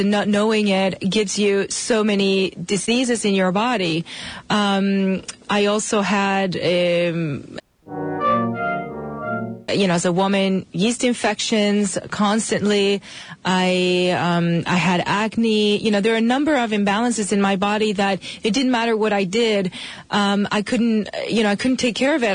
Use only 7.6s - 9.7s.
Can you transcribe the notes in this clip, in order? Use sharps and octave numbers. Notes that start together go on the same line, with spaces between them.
G2 D#3 F#3
A#2 F#3 A#3 C5 D5
D#2 D3 F#3 A#3 D#5 F5
D2 D3 G3 A#3
A#2 F#3 A3 D#5 F5